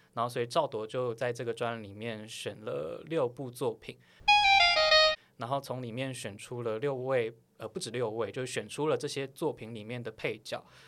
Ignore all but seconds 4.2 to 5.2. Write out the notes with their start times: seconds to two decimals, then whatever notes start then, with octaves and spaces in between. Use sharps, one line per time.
4.28 G#5
4.44 G5
4.60 F5
4.76 D#5
4.91 D#5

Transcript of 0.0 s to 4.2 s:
然后所以赵铎就在这个专栏里面选了六部作品，